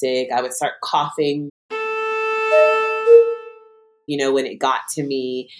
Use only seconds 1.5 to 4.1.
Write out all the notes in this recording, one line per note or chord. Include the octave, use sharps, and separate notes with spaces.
A4
D#5
A#4